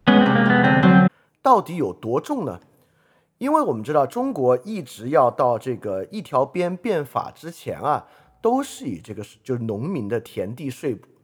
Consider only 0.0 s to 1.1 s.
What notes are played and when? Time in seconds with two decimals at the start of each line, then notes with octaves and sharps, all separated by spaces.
0.07 G#3 B3 C#4
0.21 C3 C4
0.35 A#3
0.46 F2 B3
0.64 D3 C4
0.83 F#3 C4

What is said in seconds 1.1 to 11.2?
到底有多重呢？因为我们知道，中国一直要到这个一条边变法之前啊，都是以这个就是农民的田地税，